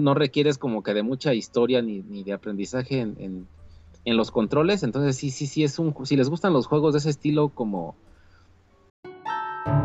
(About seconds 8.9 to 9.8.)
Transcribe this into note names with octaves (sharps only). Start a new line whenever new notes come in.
F#4
A5 A#5 E6 G6
D2 A2 C#3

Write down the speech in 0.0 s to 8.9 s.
no, requieres como que de mucha historia ni, ni de aprendizaje en, en, los controles. Entonces sí, sí, sí es un... Si les gustan los juegos de ese estilo como...